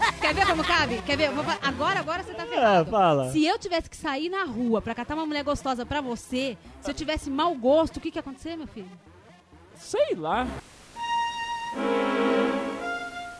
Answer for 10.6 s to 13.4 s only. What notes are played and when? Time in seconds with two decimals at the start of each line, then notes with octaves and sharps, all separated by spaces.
10.99 A#5
11.74 G#3 C4 C#4 E4 A#4 C#5
12.81 F5